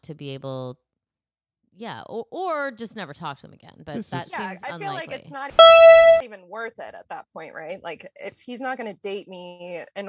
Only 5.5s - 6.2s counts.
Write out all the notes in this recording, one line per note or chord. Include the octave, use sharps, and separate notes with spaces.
E5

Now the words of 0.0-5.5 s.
to be able yeah, or, or just never talk to him again. But This that is- Yeah, seems I feel unlikely. like it's not